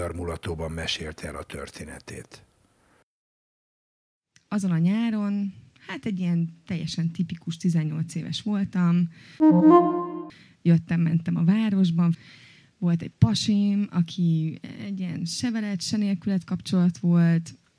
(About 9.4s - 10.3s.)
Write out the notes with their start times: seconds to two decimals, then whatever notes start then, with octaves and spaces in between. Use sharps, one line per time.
9.41 D#4
9.51 F3
9.61 D#4
9.70 F4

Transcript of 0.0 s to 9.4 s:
mulatóban mesélte el a történetét. Azon a nyáron, hát egy ilyen teljesen tipikus 18 éves voltam,